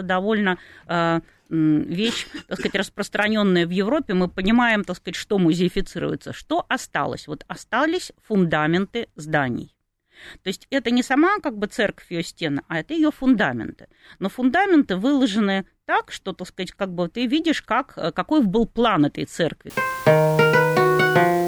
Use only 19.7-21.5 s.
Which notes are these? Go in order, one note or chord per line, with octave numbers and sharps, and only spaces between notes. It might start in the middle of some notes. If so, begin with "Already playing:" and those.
C5
D#3
A#4
B4
F#4
F#5
F3